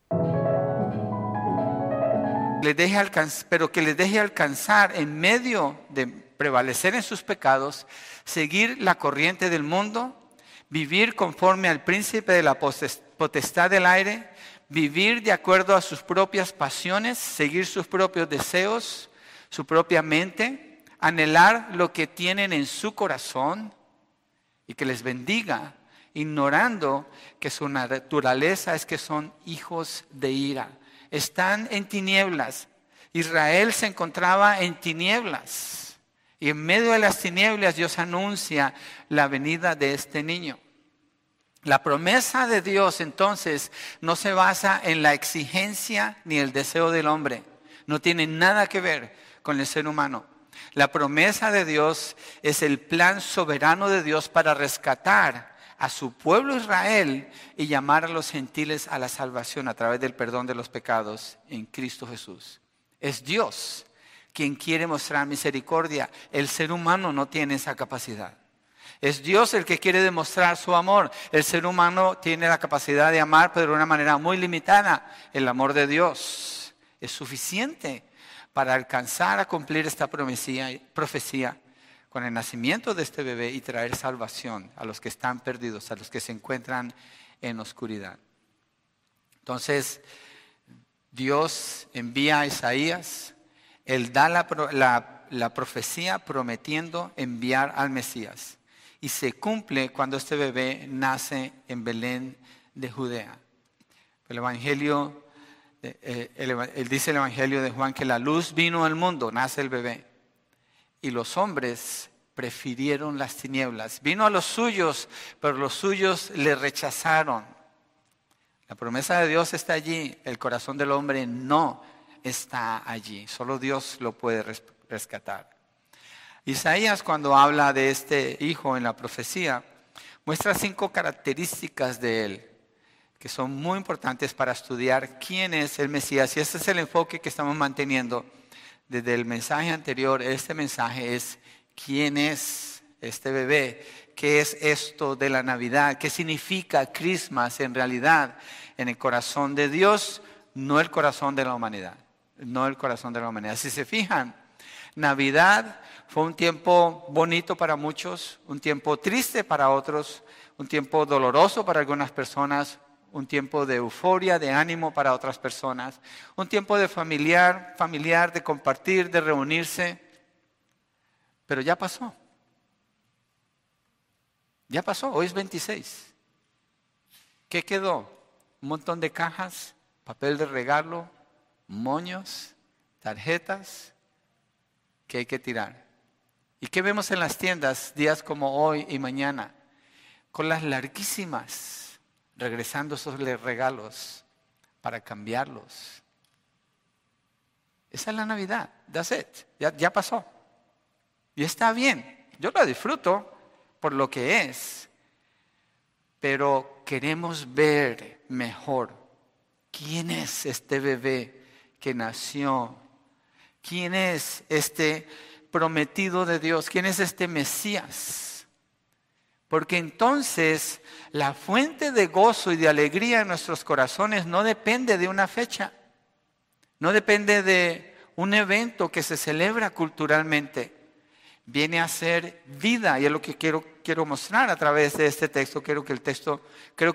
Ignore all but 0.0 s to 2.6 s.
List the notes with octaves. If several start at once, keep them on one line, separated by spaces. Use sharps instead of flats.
F#1 E2 B2 F#3 E5
C#5
E5
F#5
F#5
B1 A2 G#3
B5
F#5
G#5
C#2 B2 F#3 A3 F#5
E5
F#5
C#5
D#5
E5
C#2 B2 A3 F#5
G#5
A5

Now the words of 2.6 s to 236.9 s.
les deje pero que les deje alcanzar en medio de prevalecer en sus pecados, seguir la corriente del mundo, vivir conforme al príncipe de la potestad del aire, vivir de acuerdo a sus propias pasiones, seguir sus propios deseos, su propia mente, anhelar lo que tienen en su corazón y que les bendiga, ignorando que su naturaleza es que son hijos de ira. Están en tinieblas. Israel se encontraba en tinieblas. Y en medio de las tinieblas Dios anuncia la venida de este niño. La promesa de Dios entonces no se basa en la exigencia ni el deseo del hombre. No tiene nada que ver con el ser humano. La promesa de Dios es el plan soberano de Dios para rescatar a su pueblo Israel y llamar a los gentiles a la salvación a través del perdón de los pecados en Cristo Jesús. Es Dios quien quiere mostrar misericordia. El ser humano no tiene esa capacidad. Es Dios el que quiere demostrar su amor. El ser humano tiene la capacidad de amar, pero de una manera muy limitada. El amor de Dios es suficiente para alcanzar a cumplir esta profecía con el nacimiento de este bebé y traer salvación a los que están perdidos, a los que se encuentran en oscuridad. Entonces, Dios envía a Isaías él da la, profecía prometiendo enviar al Mesías. Y se cumple cuando este bebé nace en Belén de Judea. El Evangelio, eh, eh, él dice el Evangelio de Juan que la luz vino al mundo, nace el bebé. Y los hombres prefirieron las tinieblas. Vino a los suyos, pero los suyos le rechazaron. La promesa de Dios está allí, el corazón del hombre no está allí. Solo Dios lo puede rescatar. Isaías cuando habla de este hijo en la profecía, muestra cinco características de él que son muy importantes para estudiar quién es el Mesías. Y este es el enfoque que estamos manteniendo desde el mensaje anterior. Este mensaje es quién es este bebé, qué es esto de la Navidad, qué significa Christmas en realidad en el corazón de Dios, no el corazón de la humanidad no el corazón de la humanidad. Si se fijan, Navidad fue un tiempo bonito para muchos, un tiempo triste para otros, un tiempo doloroso para algunas personas, un tiempo de euforia, de ánimo para otras personas, un tiempo de familiar, familiar, de compartir, de reunirse, pero ya pasó. Ya pasó, hoy es 26. ¿Qué quedó? Un montón de cajas, papel de regalo, moños, tarjetas que hay que tirar. ¿Y qué vemos en las tiendas días como hoy y mañana? Con las larguísimas, regresando esos regalos para cambiarlos. Esa es la Navidad, that's it, ya, ya pasó. Y está bien, yo la disfruto por lo que es, pero queremos ver mejor quién es este bebé que nació, quién es este prometido de Dios, quién es este Mesías. Porque entonces la fuente de gozo y de alegría en nuestros corazones no depende de una fecha, no depende de un evento que se celebra culturalmente. Viene a ser vida y es lo que quiero, quiero mostrar a través de este texto. Que el texto, creo